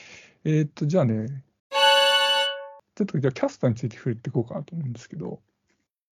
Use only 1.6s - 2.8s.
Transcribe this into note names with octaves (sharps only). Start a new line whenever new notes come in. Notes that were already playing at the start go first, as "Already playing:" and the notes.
C#5 A5 F#6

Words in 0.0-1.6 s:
えーっと、じゃあね、